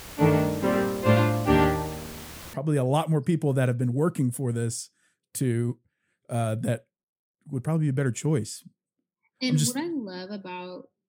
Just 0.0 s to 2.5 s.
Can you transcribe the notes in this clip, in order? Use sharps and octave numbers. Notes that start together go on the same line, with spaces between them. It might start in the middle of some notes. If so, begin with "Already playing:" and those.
G2 D#3 A3 D4
A#2 G3 C4
A2 G3 D4 F4 C5
D#2 D#3 A#3 D4 G4